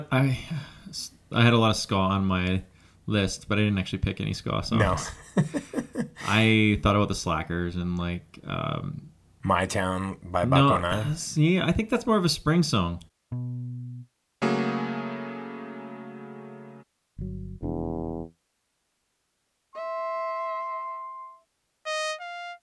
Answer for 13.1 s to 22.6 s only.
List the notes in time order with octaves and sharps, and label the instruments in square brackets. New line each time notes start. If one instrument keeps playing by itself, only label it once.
[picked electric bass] B2
[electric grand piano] C#3 F#3 A3 A#3 F#4 G#4
[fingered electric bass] G1 F#3
[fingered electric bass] F1 D4 [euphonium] E2
[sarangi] E5 [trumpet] C6
[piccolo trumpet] D#5
F5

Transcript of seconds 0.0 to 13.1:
I I had a lot of ska on my list, but I didn't actually pick any ska songs. no, I thought about the Slackers and like. Um, "My Town" by no, uh, see, I think that's more of a spring song.